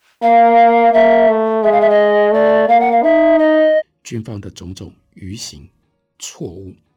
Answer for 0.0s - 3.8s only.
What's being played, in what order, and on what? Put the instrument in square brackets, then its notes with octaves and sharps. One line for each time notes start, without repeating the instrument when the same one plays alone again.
[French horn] A#3 [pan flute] F5
[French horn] A#3 [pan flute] E5
[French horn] A3
[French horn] G#3 [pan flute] E5
[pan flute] F5
E5
D#5
[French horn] A3 [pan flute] D5
[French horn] A#3 [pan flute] F5
[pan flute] F#5
F5
[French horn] D#4 [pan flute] E5
[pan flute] D#5